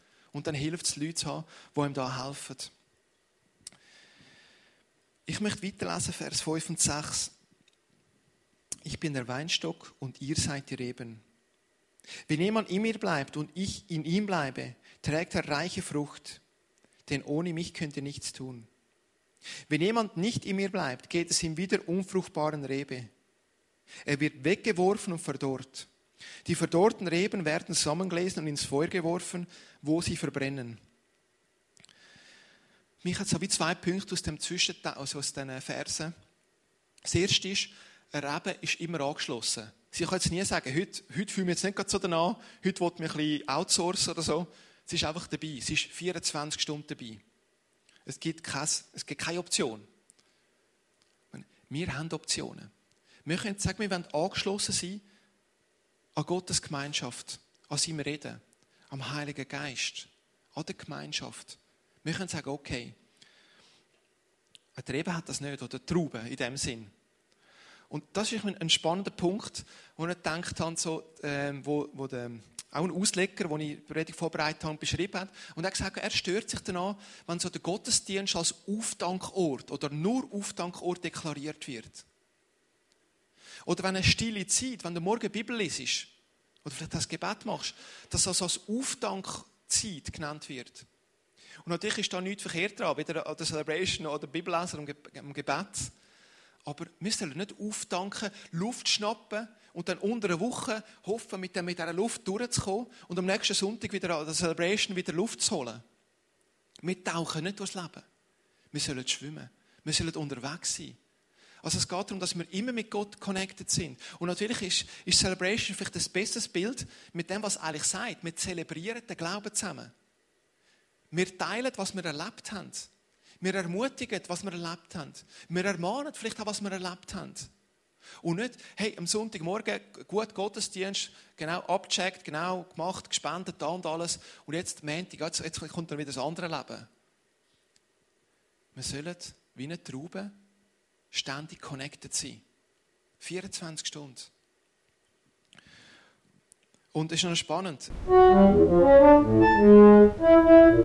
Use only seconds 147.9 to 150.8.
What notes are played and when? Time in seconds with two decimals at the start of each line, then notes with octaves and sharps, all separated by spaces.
148.08 F#4
148.29 G3
148.45 E2
148.65 F3
148.80 C#4
148.98 D4
149.19 A2
149.41 A5
149.55 G#3
150.20 E4
150.43 E4
150.67 A#2